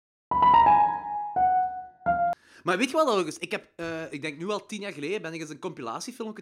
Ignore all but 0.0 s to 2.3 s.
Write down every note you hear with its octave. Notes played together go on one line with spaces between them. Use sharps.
B5
B5
A#5
G#5
F#5
F5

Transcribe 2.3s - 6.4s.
Maar weet je wat eens? Ik heb, eh, ik denk nu al tien jaar geleden, ben ik eens een compilatiefilmpje